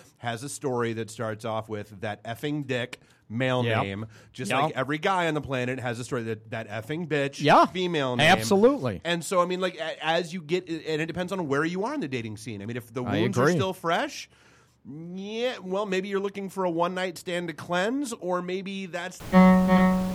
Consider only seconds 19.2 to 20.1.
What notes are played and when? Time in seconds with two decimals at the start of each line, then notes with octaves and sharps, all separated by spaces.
19.33 F#3
19.68 F#3